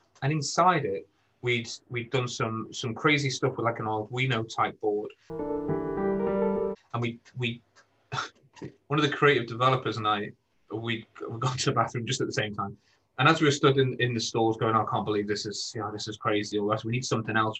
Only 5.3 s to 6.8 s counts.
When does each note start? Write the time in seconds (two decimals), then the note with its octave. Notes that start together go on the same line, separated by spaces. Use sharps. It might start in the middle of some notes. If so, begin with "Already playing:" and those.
Already playing: E3 A#4
5.39 D4 A4
5.68 E3 G4
5.97 G3 G4
6.20 A#4
6.27 G3
6.42 A4
6.56 G3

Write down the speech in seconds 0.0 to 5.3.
and inside it, we'd we'd done some some crazy stuff with like an Arduino type board,